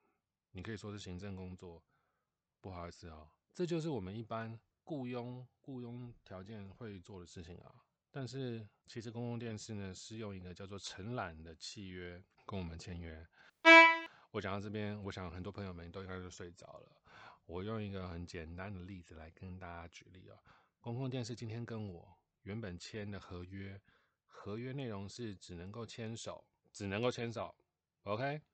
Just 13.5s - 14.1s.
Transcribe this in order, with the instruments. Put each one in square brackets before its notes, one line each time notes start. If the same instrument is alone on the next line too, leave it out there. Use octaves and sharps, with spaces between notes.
[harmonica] E4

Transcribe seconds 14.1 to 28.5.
我讲到这边，我想很多朋友们都应该都睡着了。我用一个很简单的例子来跟大家举例啊。公共电视今天跟我。原本签的合约，合约内容是只能够牵手，只能够牵手，OK。